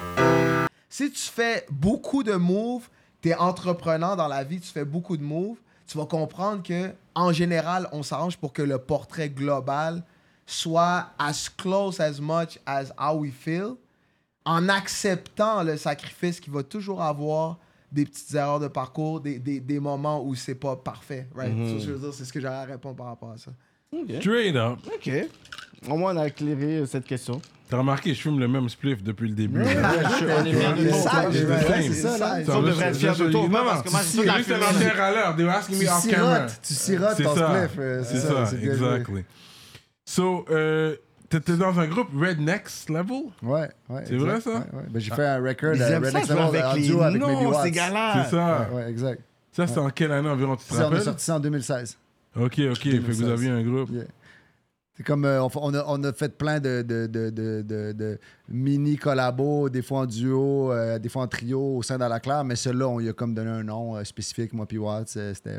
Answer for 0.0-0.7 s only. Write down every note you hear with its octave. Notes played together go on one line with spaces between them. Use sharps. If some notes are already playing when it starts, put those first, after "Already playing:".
Already playing: F2
C3 E3 E5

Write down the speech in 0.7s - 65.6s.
Si tu fais beaucoup de moves, tu es entrepreneur dans la vie, tu fais beaucoup de moves, tu vas comprendre que en général, on s'arrange pour que le portrait global soit as close as much as how we feel, en acceptant le sacrifice qu'il va toujours avoir des petites erreurs de parcours, des, des, des moments où c'est pas parfait. Right? Je veux dire, c'est ce que j'aurais à répondre par rapport à ça. Straight up. Ok. Au moins, on a éclairé euh, cette question. T'as remarqué, je fume le même spliff depuis le début. on est fiers de c'est ouais, ça, là. C'est Ça, On devrait être je- fiers je- de toi, non, pas non, parce que moi, je c'est un fumée. ancien râleur. They were asking me Tu off camera. sirotes, tu sirotes C'est ton ça. spliff. C'est ça, bien exactly. So, euh, t'étais dans un groupe Red Next Level? Ouais, ouais. C'est exact. vrai, ça? Ouais, ouais. Ben, j'ai fait un record à aiment Red ça Next jouer Level avec en les duo avec Maybe Watts. ces gars-là. C'est ça. Ouais, ouais, exact. Ça, c'est en quelle année environ, tu te Ça, on rappelles? sorti ça en 2016. Ok, ok. Fait que vous 2016. aviez un groupe. Yeah. C'est comme euh, on, a, on a fait plein de, de, de, de, de- de mini collabos, des fois en duo, euh, des fois en trio au sein d'Alaclaire, mais celui-là, on lui a comme donné un nom euh, spécifique, moi puis Watts, euh, c'était